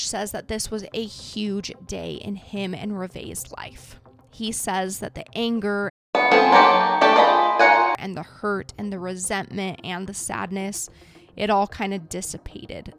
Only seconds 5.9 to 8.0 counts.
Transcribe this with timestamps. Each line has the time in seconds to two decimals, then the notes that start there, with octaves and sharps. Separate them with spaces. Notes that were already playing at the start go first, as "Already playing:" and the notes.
6.15 B3
6.31 B3 C4 F4 G#4 A4
6.52 F#3 A#3 D#4 G4 A4
7.01 A3 G4 A4
7.16 F4 G#4 D#5 A#5 B5
7.59 D#4 F4 F#4 F#5 G#5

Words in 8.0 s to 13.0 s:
and the hurt and the resentment and the sadness, it all kind of dissipated